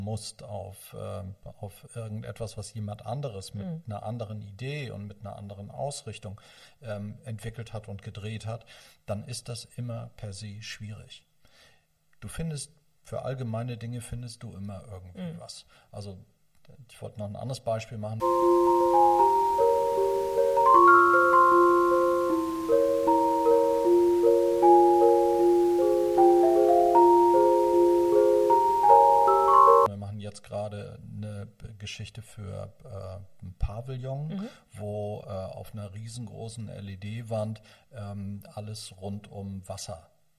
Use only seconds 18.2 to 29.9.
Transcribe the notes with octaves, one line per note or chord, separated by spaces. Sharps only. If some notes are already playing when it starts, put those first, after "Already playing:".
Already playing: F4 C5 A#5 C6
F4
A#5
C5
G#5
G4 A#5
A#4 C#5
G4
A#4 C#5
A#5
C6
F4 C#6
F6
E6
C5 F6
C6
F4
C5
E4
A#4 C#5
E4 A#5
A#4
C#5
F4
A#4 C#5
F4 G#5
A#4 C#5
F4
G#4 C5
F4 G5
E5
G#4 C5
F5
F4 A#5
G#4 C5
F4
G#4 C5
G4 A#5
G#5
A#4 C#5 A#5
G4 E6
C#6
C6
A#4 C#5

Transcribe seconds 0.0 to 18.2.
musst auf, äh, auf irgendetwas, was jemand anderes mit mhm. einer anderen Idee und mit einer anderen Ausrichtung ähm, entwickelt hat und gedreht hat, dann ist das immer per se schwierig. Du findest für allgemeine Dinge findest du immer irgendwie mhm. was. Also ich wollte noch ein anderes Beispiel machen.